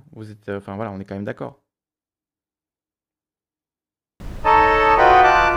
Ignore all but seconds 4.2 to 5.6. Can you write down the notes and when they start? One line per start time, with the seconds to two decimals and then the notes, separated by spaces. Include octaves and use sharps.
4.45 D#4 A4 C#5 D#5 A5
4.98 F4 F#4 B4 D#5 G5 B5
5.24 F4 A5 D6 F#6